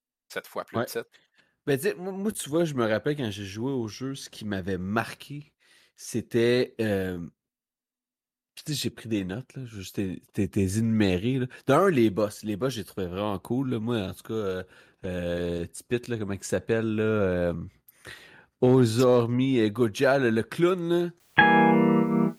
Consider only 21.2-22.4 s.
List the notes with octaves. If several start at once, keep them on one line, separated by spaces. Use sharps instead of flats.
E3 G3 A#3 G#5